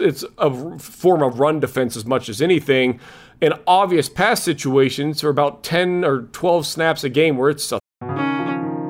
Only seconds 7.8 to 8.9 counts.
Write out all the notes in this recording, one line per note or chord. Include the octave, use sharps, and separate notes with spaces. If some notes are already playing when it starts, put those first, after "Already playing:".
B2
C#3
D#3 C#4
F3
D#3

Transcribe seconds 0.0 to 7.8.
it's a form of run defense as much as anything in obvious pass situations for about 10 or 12 snaps a game where it's a